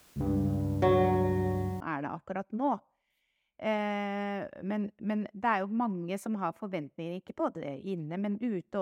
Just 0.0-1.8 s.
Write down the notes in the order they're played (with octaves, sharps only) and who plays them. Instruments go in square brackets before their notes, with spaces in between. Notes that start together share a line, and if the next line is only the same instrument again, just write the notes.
[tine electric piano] C#2 G2
[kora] F#3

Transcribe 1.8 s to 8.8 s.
er det akkurat nå. Eh, men, men det er jo mange som har forventninger, ikke både inne, men ute